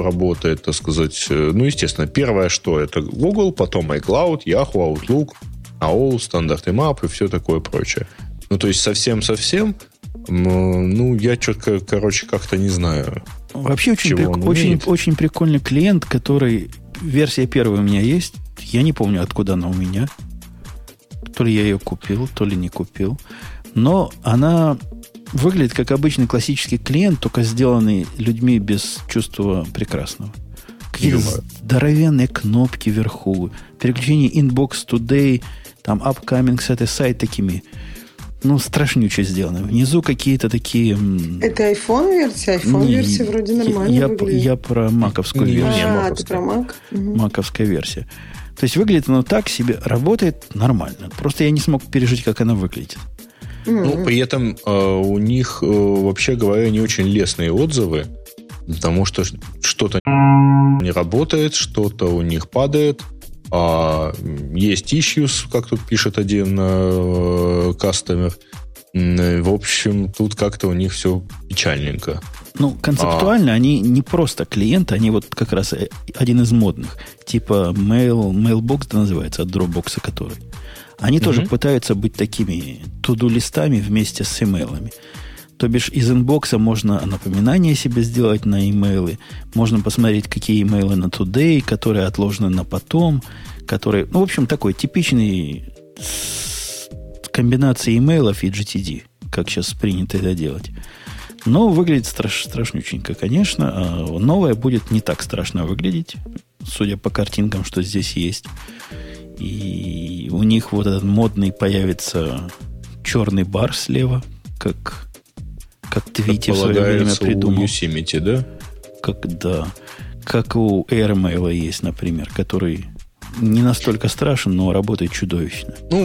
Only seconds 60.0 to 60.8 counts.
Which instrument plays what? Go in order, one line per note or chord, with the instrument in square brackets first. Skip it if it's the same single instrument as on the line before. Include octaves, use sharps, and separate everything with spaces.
[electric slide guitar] C#3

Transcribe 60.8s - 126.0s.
не работает, что-то у них падает, а есть issues, как тут пишет один э, кастомер. В общем, тут как-то у них все печальненько. Ну, концептуально а. они не просто клиенты, они вот как раз э, один из модных. Типа Mail, Mailbox да, называется, от Dropbox который. Они угу. тоже пытаются быть такими туду-листами вместе с имейлами. То бишь из инбокса можно напоминания себе сделать на имейлы, можно посмотреть, какие имейлы на today, которые отложены на потом, которые... Ну, в общем, такой типичный комбинации имейлов и GTD, как сейчас принято это делать. Но выглядит страш, страшнюченько, конечно. А новое будет не так страшно выглядеть, судя по картинкам, что здесь есть. И у них вот этот модный появится черный бар слева, как, как Твити в свое время придумал. у Yosemite, да? Как, да. Как у AirMail есть, например, который не настолько страшен, но работает чудовищно. Ну,